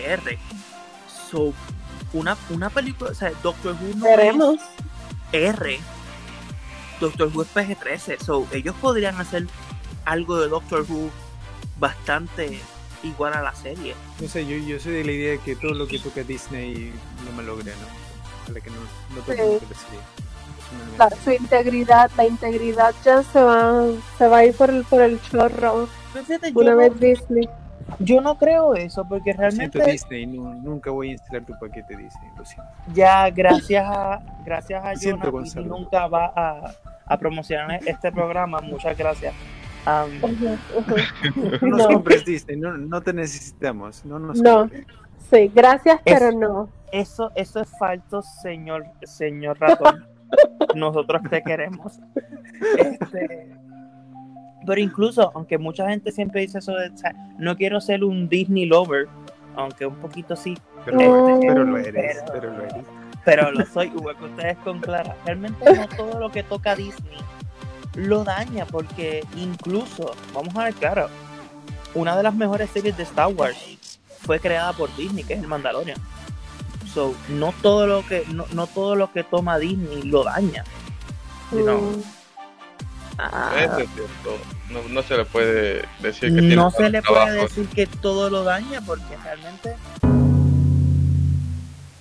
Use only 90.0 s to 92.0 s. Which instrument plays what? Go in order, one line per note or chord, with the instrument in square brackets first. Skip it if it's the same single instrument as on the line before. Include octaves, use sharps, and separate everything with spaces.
[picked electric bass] F2 C#3 B3